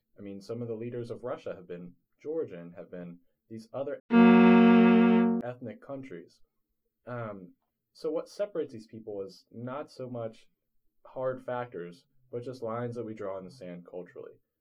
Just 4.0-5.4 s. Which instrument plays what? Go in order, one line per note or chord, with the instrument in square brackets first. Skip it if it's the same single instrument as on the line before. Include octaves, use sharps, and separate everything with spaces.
[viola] F#3 A#3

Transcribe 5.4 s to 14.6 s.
ethnic countries. Um, so what separates these people is not so much hard factors, but just lines that we draw in the sand culturally.